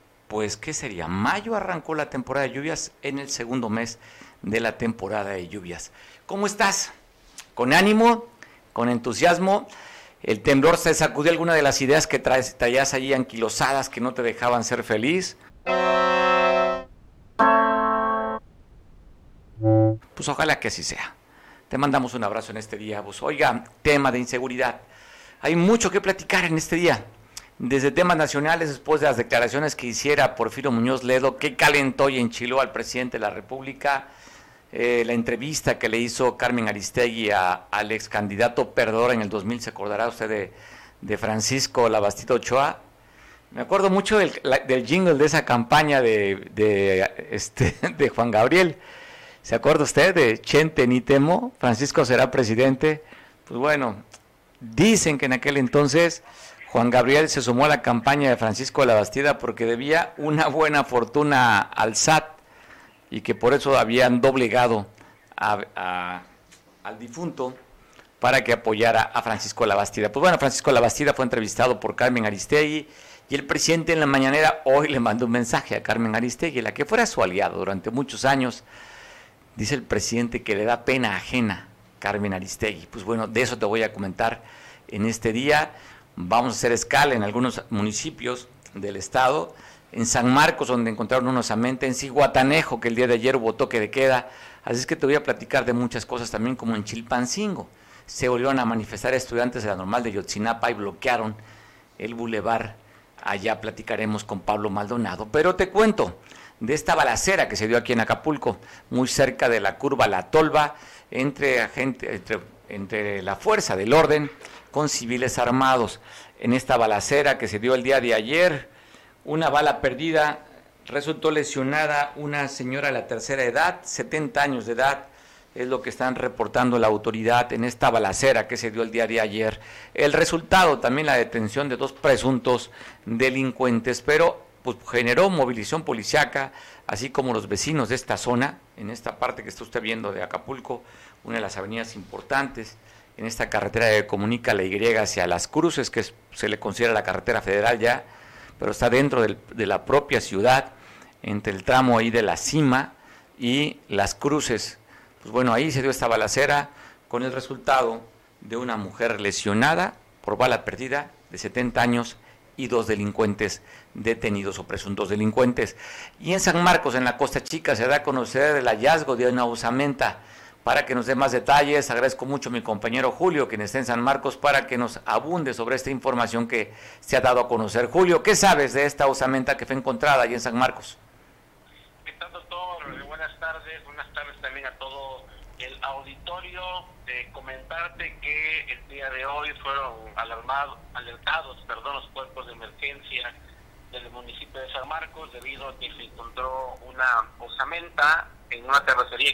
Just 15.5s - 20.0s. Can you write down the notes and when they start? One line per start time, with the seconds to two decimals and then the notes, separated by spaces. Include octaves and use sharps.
15.67 F#3 C4 E5
17.39 A3 C4 C#5 E5
19.59 A2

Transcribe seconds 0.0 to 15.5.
pues, ¿qué sería? Mayo arrancó la temporada de lluvias en el segundo mes de la temporada de lluvias. ¿Cómo estás? ¿Con ánimo? ¿Con entusiasmo? ¿El temblor se sacudió alguna de las ideas que traes, traías allí anquilosadas que no te dejaban ser feliz?